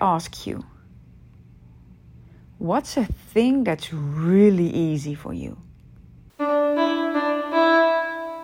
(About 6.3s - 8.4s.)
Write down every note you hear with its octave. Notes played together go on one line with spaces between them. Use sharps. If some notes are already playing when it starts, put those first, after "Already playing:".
D4
E4
D4
E4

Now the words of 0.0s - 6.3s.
ask you, what's a thing that's really easy for you?